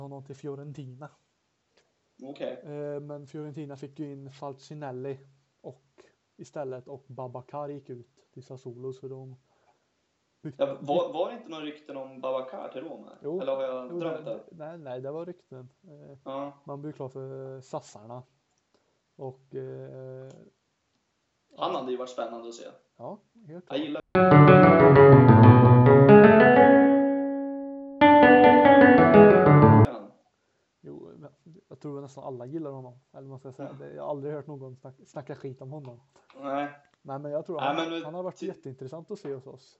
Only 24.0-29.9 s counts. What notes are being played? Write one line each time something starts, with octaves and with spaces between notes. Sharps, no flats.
F#3
D3
F#3
E3
C#3
C#3
B2
A2
B2
B2
C#3
G#3
A3
B3
C#4
D4
B3
D4
C#4
B3
E3
G#3
F#3
D3
A2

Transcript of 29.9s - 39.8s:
ju honom. Jo, jag tror nästan alla gillar honom. Eller man ska säga. Det, jag har aldrig hört någon snack, snacka skit om honom. Nej. Nej, men jag tror Nej, han, men han har varit ty- jätteintressant att se hos oss.